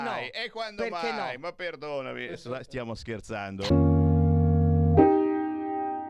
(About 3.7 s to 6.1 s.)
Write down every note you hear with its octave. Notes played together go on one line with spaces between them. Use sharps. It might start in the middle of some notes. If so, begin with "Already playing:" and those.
Already playing: F2 D#3 A#3 C#4 F4
D#4 G4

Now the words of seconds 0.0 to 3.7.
no? E quando Perché mai? no? Ma perdonami, stiamo scherzando.